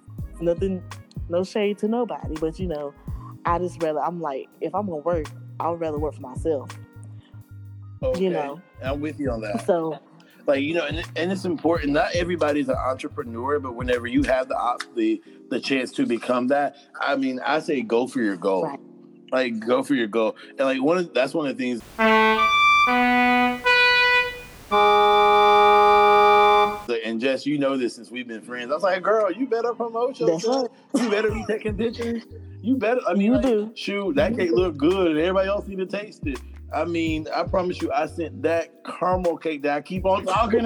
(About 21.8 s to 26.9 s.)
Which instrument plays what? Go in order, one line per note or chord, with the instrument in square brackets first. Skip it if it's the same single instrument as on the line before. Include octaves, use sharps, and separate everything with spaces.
[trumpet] A3
D6
B3
B4
[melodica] G#3 D6